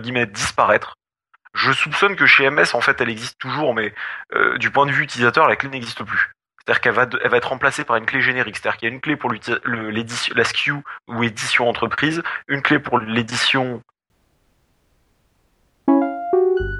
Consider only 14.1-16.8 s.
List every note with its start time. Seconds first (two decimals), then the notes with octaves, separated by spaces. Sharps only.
15.88 C#4 E4 C#5 G#5 B5
16.01 F5
16.33 F#4 G4
16.57 G1 F#6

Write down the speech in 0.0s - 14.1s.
guillemets disparaître. Je soupçonne que chez MS, en fait, elle existe toujours, mais euh, du point de vue utilisateur, la clé n'existe plus. C'est-à-dire qu'elle va, être remplacée par une clé générique. C'est-à-dire qu'il y a une clé pour la SKU ou édition entreprise, une clé pour l'édition